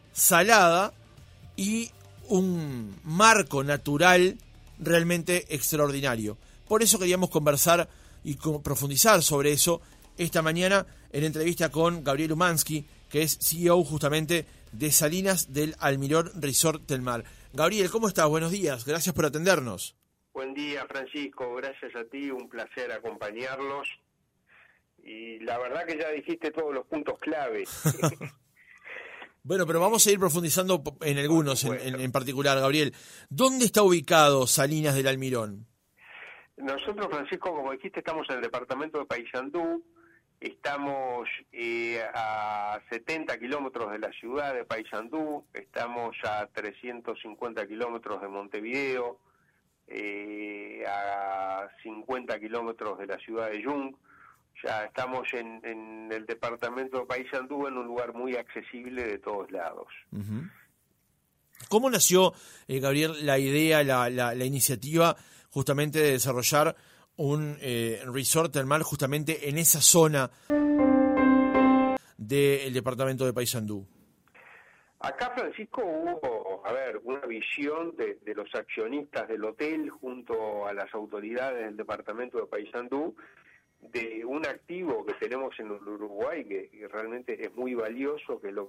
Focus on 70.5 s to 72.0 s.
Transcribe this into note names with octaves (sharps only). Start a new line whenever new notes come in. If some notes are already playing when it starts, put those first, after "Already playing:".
Already playing: D4 D5
C4 C5
C4 C5
C4 C5